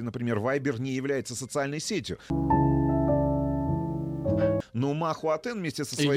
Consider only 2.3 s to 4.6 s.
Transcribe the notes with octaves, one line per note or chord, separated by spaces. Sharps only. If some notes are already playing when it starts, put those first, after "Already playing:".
Already playing: C#2 C#3 E3
C#2 C#3 E3 A5
E5
C#2 C#3 E3 D5
C#2 C#3 E3
G#2 E3 C#5
C#5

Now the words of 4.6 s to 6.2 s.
Но Махуатен вместе со своими...